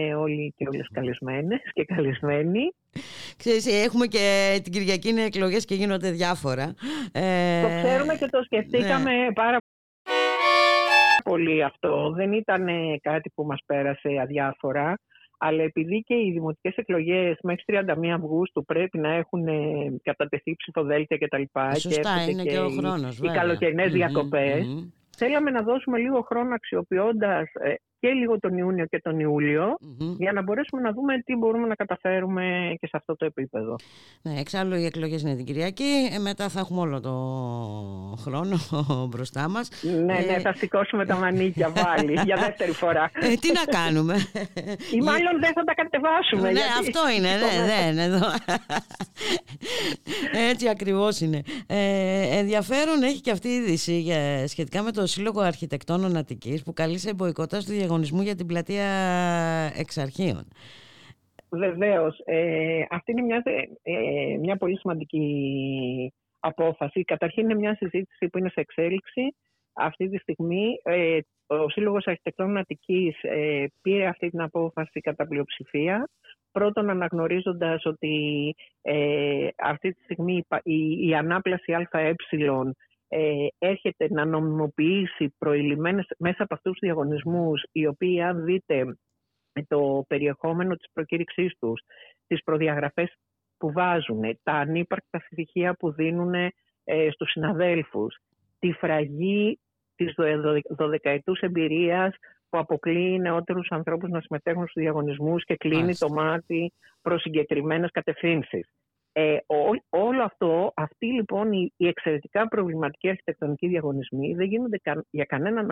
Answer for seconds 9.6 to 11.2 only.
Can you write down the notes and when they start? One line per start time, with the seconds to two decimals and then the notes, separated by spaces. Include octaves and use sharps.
10.08 D#4 F#4 B4
10.37 F4 D5 C#6
10.88 G#5 A5